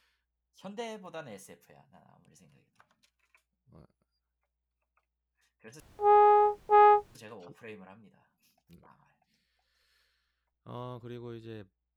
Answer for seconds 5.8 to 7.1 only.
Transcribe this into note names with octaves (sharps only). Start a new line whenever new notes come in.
G#4
G#4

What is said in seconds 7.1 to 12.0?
제가 워프레임을 합니다. 음. 아, 어 그리고 이제